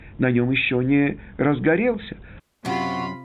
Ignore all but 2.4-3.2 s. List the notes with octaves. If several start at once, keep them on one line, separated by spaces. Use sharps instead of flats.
F#2 C3 C4 F4 F#4 B5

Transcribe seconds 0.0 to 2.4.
на нем еще не разгорелся,